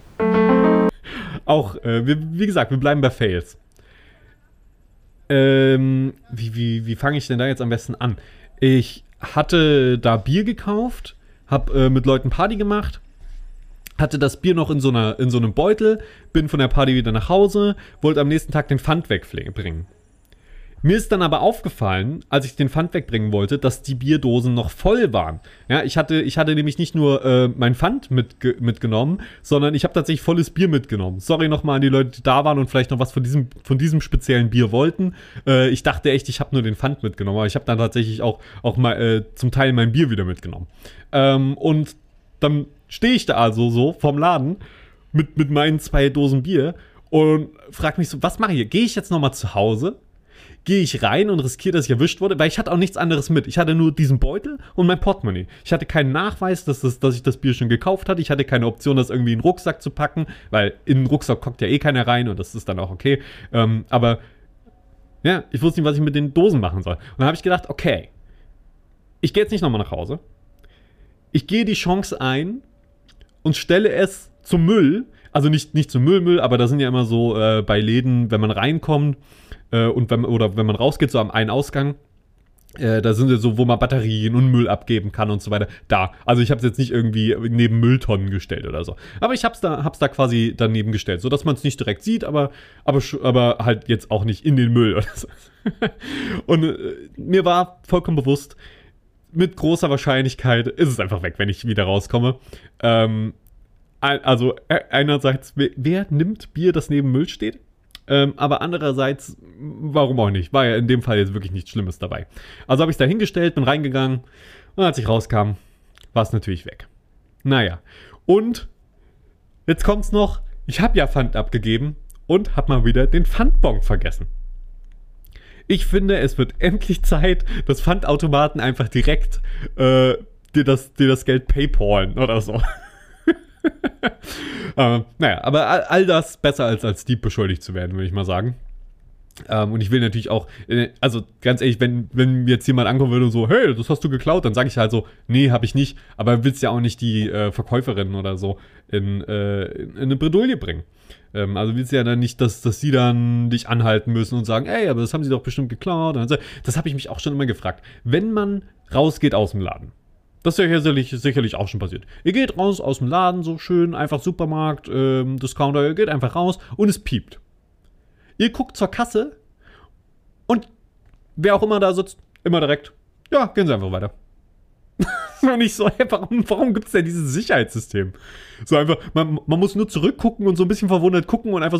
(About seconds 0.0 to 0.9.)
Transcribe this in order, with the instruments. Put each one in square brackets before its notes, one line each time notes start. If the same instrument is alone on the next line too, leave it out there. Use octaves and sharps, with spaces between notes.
[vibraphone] F#3 [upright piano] A3
[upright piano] A3
[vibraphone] A3 [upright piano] C4
[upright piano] D#4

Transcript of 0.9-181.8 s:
auch, äh, wir, wie gesagt, wir bleiben bei Fails. Ähm, wie wie, wie fange ich denn da jetzt am besten an? Ich hatte da Bier gekauft, hab äh, mit Leuten Party gemacht, hatte das Bier noch in so, einer, in so einem Beutel, bin von der Party wieder nach Hause, wollte am nächsten Tag den Pfand wegbringen. Mir ist dann aber aufgefallen, als ich den Pfand wegbringen wollte, dass die Bierdosen noch voll waren. Ja, ich hatte, ich hatte nämlich nicht nur äh, mein Pfand mitge mitgenommen, sondern ich habe tatsächlich volles Bier mitgenommen. Sorry nochmal an die Leute, die da waren und vielleicht noch was von diesem, von diesem speziellen Bier wollten. Äh, ich dachte echt, ich habe nur den Pfand mitgenommen, aber ich habe dann tatsächlich auch, auch mal äh, zum Teil mein Bier wieder mitgenommen. Ähm, und dann stehe ich da also so vom Laden mit, mit meinen zwei Dosen Bier und frage mich so, was mache ich hier? Gehe ich jetzt nochmal zu Hause? Gehe ich rein und riskiere, dass ich erwischt wurde? Weil ich hatte auch nichts anderes mit. Ich hatte nur diesen Beutel und mein Portemonnaie. Ich hatte keinen Nachweis, dass, das, dass ich das Bier schon gekauft hatte. Ich hatte keine Option, das irgendwie in den Rucksack zu packen, weil in den Rucksack kommt ja eh keiner rein und das ist dann auch okay. Ähm, aber ja, ich wusste nicht, was ich mit den Dosen machen soll. Und dann habe ich gedacht, okay, ich gehe jetzt nicht nochmal nach Hause. Ich gehe die Chance ein und stelle es zum Müll. Also nicht, nicht zum Müllmüll, aber da sind ja immer so äh, bei Läden, wenn man reinkommt äh, und wenn, oder wenn man rausgeht, so am einen Ausgang, äh, da sind ja so, wo man Batterien und Müll abgeben kann und so weiter. Da. Also ich habe es jetzt nicht irgendwie neben Mülltonnen gestellt oder so. Aber ich habe es da, hab's da quasi daneben gestellt, sodass man es nicht direkt sieht, aber, aber, aber halt jetzt auch nicht in den Müll oder so. und äh, mir war vollkommen bewusst, mit großer Wahrscheinlichkeit ist es einfach weg, wenn ich wieder rauskomme. Ähm, also e-, einerseits, wer nimmt Bier, das neben Müll steht? Ähm, aber andererseits, warum auch nicht? War ja in dem Fall jetzt wirklich nichts Schlimmes dabei. Also habe ich es da hingestellt, bin reingegangen und als ich rauskam, war es natürlich weg. Naja, und jetzt kommt's noch, ich habe ja Pfand abgegeben und habe mal wieder den Pfandbon vergessen. Ich finde, es wird endlich Zeit, dass Pfandautomaten einfach direkt äh, dir, das, dir das Geld paypalen oder so. äh, naja, aber all, all, das besser als als Dieb beschuldigt zu werden, würde ich mal sagen. Ähm, und ich will natürlich auch, äh, also ganz ehrlich, wenn, wenn jetzt jemand ankommen würde und so, hey, das hast du geklaut, dann sage ich halt so, nee, habe ich nicht. Aber willst ja auch nicht die äh, Verkäuferin oder so in, äh, in, eine Bredouille bringen. Ähm, also willst ja dann nicht, dass, dass sie dann dich anhalten müssen und sagen, ey, aber das haben sie doch bestimmt geklaut. Das habe ich mich auch schon immer gefragt. Wenn man rausgeht aus dem Laden, das ist ja sicherlich, sicherlich auch schon passiert. Ihr geht raus aus dem Laden, so schön, einfach Supermarkt, ähm, Discounter, ihr geht einfach raus und es piept. Ihr guckt zur Kasse und wer auch immer da sitzt, immer direkt, ja, gehen Sie einfach weiter. und ich so, hey, warum, warum gibt es denn dieses Sicherheitssystem? So einfach, man, man muss nur zurückgucken und so ein bisschen verwundert gucken und einfach